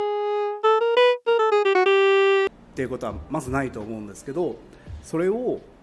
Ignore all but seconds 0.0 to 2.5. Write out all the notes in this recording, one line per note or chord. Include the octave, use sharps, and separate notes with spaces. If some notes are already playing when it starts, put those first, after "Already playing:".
Already playing: G#4
A4
A#4
B4
A#4
A4
G#4
G4
F#4
G4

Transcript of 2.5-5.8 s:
っていうことはまずないと思うんですけどそれを